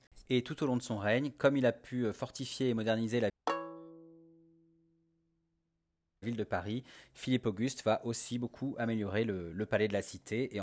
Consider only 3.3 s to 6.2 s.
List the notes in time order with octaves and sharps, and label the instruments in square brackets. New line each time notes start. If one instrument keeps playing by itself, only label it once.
[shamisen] E3 C#5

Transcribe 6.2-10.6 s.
ville de Paris, Philippe Auguste va aussi beaucoup améliorer le, palais de la cité et